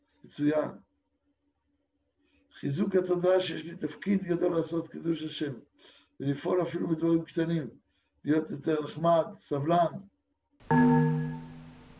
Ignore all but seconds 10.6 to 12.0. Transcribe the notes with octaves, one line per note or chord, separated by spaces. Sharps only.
D#3 B3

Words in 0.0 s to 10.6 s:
מצוין. חיזוק התודעה שיש לי תפקיד גדול לעשות קידוש השם, ולפעול אפילו בדברים קטנים, להיות יותר נחמד, סבלן,